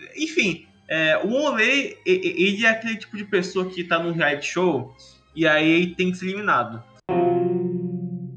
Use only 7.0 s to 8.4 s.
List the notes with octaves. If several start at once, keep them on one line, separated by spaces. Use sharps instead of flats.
C3 F3 F#3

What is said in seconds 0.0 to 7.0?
Enfim, é, o Onlay, e- ele é aquele tipo de pessoa que tá num reality show e aí tem que ser eliminado.